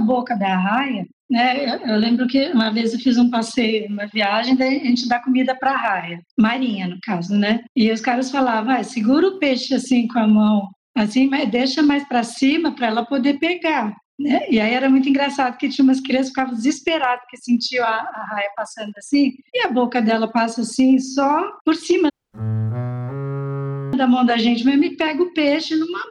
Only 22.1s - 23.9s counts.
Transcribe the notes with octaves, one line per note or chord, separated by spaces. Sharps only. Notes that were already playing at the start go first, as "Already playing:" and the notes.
A2
B2
C#3